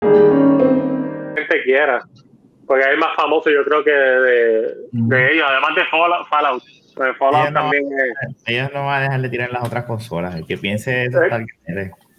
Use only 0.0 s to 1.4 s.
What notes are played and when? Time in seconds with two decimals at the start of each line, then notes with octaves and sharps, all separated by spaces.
0.02 D#3 G3 A#3 G#4
0.31 C#4
0.60 C4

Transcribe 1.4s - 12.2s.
gente quiera. Porque es el más famoso, yo creo que de, de ellos, además de Fallout. Fallout. Pues Fallout Ellos no- también es. Ellos no van a dejar de tirar las otras consolas. El que piense eso Eh.